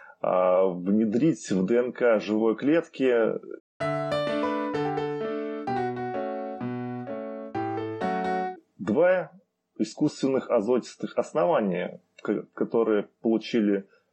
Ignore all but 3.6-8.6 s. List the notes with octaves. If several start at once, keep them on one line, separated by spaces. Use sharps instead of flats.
D3 E5
D5
A3 D4
B4
D3 A4
G4
A4
A3 D4
B2 G4
F#4
F#4
A3 C#4
B2
A3 C#4
A2 G4
A4
F#3 A3 C#4 F#4
F#4